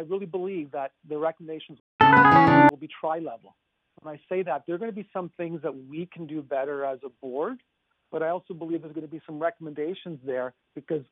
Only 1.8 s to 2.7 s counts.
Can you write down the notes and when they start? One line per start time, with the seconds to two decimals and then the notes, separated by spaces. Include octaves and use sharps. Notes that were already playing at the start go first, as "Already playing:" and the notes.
2.01 C#3 A4
2.13 B3 B4
2.25 G#4
2.31 E3 C#4
2.47 C#3 D4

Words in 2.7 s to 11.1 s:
will be tri-level. When I say that, there are going to be some things that we can do better as a board, but I also believe there's going to be some recommendations there because